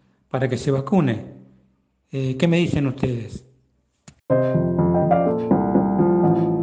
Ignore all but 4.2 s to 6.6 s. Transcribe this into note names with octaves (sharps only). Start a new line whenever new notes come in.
C3 C5 D#5
F2
F2
D#5 G5
F2
D5 F5
A#2 F4 A4
C2
C2
F3
A1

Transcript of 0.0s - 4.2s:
para que se vacune. Eh, ¿Qué me dicen ustedes?